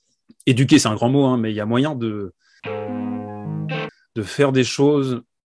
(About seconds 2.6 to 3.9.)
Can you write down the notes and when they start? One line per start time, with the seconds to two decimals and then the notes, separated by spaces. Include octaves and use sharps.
2.66 G#2 A4
2.88 B3
3.28 G#5
3.45 D#3
3.72 A3 C4